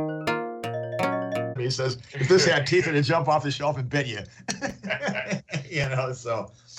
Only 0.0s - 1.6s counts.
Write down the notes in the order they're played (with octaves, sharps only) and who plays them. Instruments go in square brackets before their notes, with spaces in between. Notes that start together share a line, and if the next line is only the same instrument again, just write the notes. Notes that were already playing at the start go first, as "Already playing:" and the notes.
Already playing: [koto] D#3
[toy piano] C5
A#4
[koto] A#3 F4 [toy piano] G#4
[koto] A#2 [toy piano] C#5
[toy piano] D#5
C#5
D#5
[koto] F#3 C#4 [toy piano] C#5
[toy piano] D#5
C#5
[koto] A#2 [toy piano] D#5